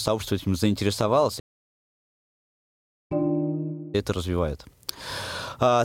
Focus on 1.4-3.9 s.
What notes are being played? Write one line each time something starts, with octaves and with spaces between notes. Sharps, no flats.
D#3 D4 F4 D5